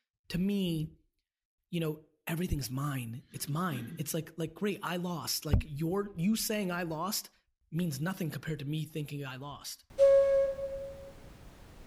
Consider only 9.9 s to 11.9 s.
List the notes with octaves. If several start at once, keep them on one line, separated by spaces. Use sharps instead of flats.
C#5